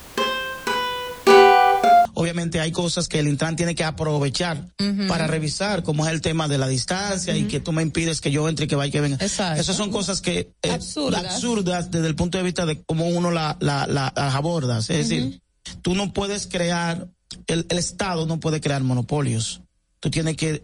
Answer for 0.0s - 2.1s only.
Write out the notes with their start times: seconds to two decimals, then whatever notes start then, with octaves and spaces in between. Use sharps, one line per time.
0.17 C5
0.67 B4
1.27 G4 B4 F#5
1.83 F5